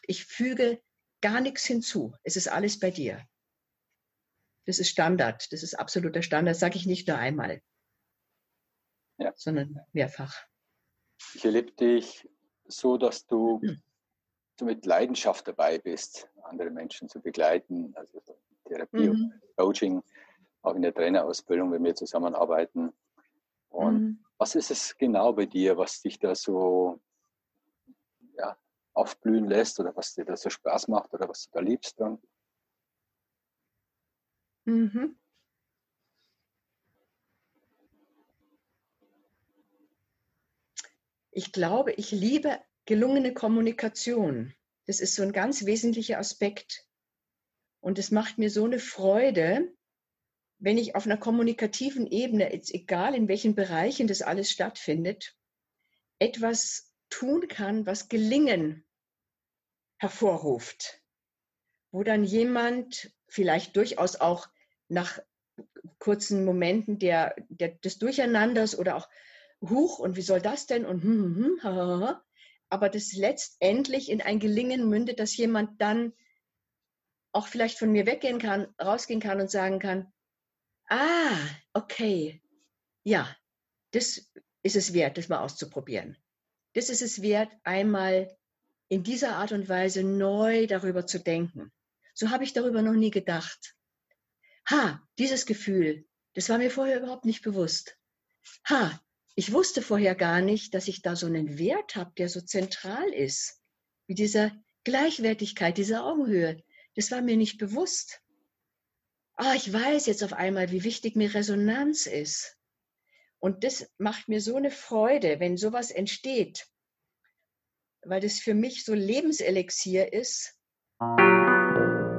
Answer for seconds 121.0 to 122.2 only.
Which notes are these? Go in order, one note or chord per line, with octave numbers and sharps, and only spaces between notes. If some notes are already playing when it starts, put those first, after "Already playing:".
Already playing: A#2
F#3 F4 G4
B3
A#1